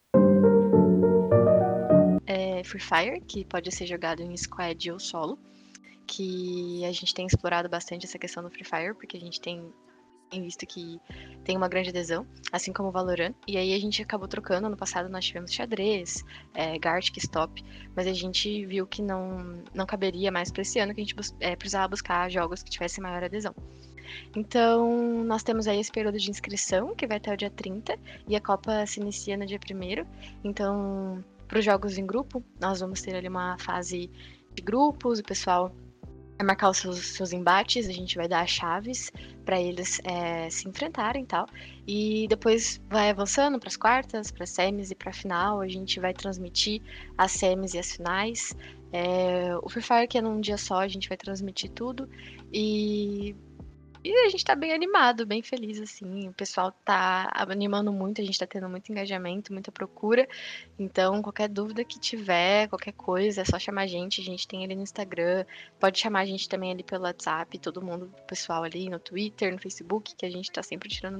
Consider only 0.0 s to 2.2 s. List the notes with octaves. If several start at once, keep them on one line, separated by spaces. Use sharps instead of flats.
G2 D#3 G3 C5
A#4
F#2 D3 F#3 A4
A#4
A#2 F#3 D5
D#5
F#5
F#2 D3 F#3 D#5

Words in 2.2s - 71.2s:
é, Free Fire, que pode ser jogado em squad ou solo que a gente tem explorado bastante essa questão do Free Fire, porque a gente tem tem visto que tem uma grande adesão, assim como o Valorant. E aí a gente acabou trocando. No passado nós tivemos xadrez, é, Gartic, Stop, mas a gente viu que não, não caberia mais para esse ano, que a gente é, precisava buscar jogos que tivessem maior adesão. Então, nós temos aí esse período de inscrição, que vai até o dia 30, e a Copa se inicia no dia 1 Então, para os jogos em grupo, nós vamos ter ali uma fase de grupos, o pessoal marcar os seus, seus embates, a gente vai dar chaves para eles é, se enfrentarem e tal. E depois vai avançando para as quartas, para semis e para final. A gente vai transmitir as semis e as finais. É, o Free Fire, que é num dia só, a gente vai transmitir tudo. E e a gente tá bem animado, bem feliz, assim. O pessoal tá animando muito, a gente tá tendo muito engajamento, muita procura. Então, qualquer dúvida que tiver, qualquer coisa, é só chamar a gente. A gente tem ele no Instagram, pode chamar a gente também ali pelo WhatsApp, todo mundo, o pessoal ali no Twitter, no Facebook, que a gente tá sempre tirando